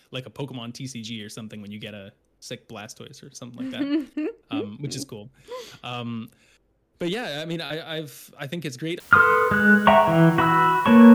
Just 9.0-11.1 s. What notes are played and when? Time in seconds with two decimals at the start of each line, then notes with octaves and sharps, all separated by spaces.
9.13 A4 B4 C6 D#6 F6
9.51 G#3 F#6
9.87 E5 F#5 G5 A#5 C#6
10.08 E3
10.38 F#4 B5 E6
10.86 A#3 B4 C#5 A5 C#6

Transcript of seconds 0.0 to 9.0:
like a Pokemon TCG or something when you get a sick Blastoise or something like that, um, which is cool. Um, but yeah, I mean, I, have I think it's great.